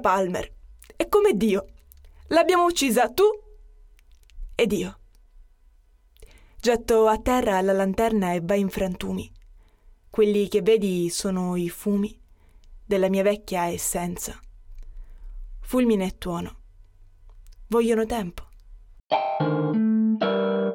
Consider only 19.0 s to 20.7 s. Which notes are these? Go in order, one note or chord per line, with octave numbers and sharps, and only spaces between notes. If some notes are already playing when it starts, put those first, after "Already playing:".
D#5 E5 G5 A5
D3 D#3 A#4 C5
A3
G3 A#4 B4 D5 E5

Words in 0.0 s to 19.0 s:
Palmer e come Dio. L'abbiamo uccisa tu ed io. Getto a terra la lanterna e vai in frantumi. Quelli che vedi sono i fumi della mia vecchia essenza. Fulmine e tuono. Vogliono tempo.